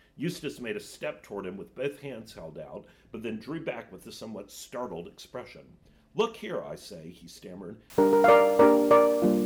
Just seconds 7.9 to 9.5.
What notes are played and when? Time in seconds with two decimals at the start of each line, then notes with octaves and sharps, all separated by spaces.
7.98 G3 D4 G4 A#4
8.13 A#4
8.24 F5
8.28 A#4 D5
8.59 A#3 D4 G4 A#4 D5
8.91 A#4 D5
9.22 G3 A#3 D4 F4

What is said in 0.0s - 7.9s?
Eustace made a step toward him with both hands held out, but then drew back with a somewhat startled expression. Look here, I say, he stammered.